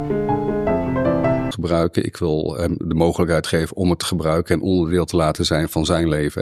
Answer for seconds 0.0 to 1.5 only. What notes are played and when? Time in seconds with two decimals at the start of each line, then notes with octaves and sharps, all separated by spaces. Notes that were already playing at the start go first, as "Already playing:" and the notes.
Already playing: D3 F5
0.10 G#3
0.29 D3 G#5
0.48 G#3
0.67 F2 E5
0.86 C3
0.96 C5
1.05 E3 D5
1.23 C3 E5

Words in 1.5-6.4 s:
gebruiken. Ik wil hem de mogelijkheid geven om het te gebruiken en onderdeel te laten zijn van zijn leven.